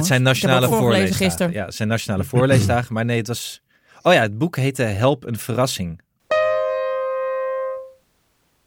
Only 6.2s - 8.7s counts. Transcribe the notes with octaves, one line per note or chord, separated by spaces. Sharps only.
C5 D#5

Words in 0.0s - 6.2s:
Het zijn Ik heb nationale voorleesdagen. gisteren. Ja, het zijn nationale voorleesdagen. Maar nee, het was... Oh ja, het boek heette Help een verrassing